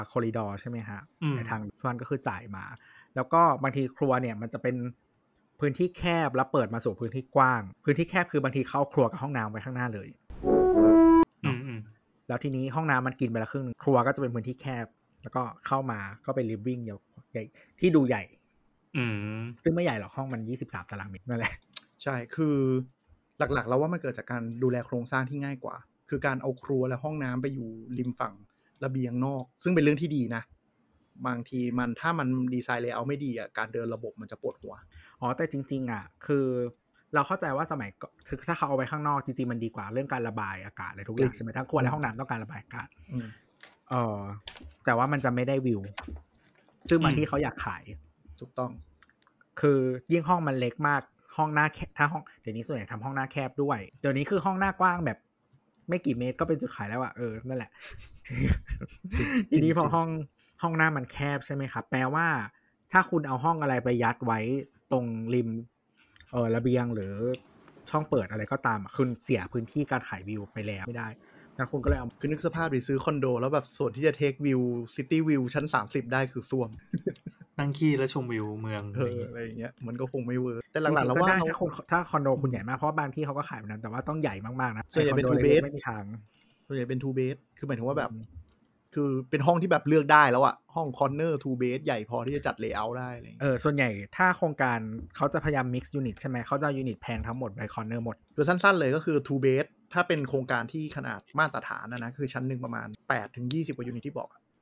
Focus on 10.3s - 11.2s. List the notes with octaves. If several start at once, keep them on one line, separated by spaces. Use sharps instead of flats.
C#2 C#3 E3 A3 F#4
G#2 F#3 A3 E4